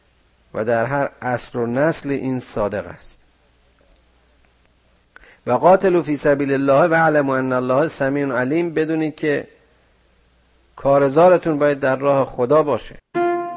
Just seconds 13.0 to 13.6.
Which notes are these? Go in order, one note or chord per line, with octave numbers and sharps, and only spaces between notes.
F4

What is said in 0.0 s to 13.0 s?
و در هر عصر و نسل این صادق است. و قاتلوا فی سبیل الله و علموا ان الله سمیع علیم بدونید که کارزارتون باید در راه خدا باشه.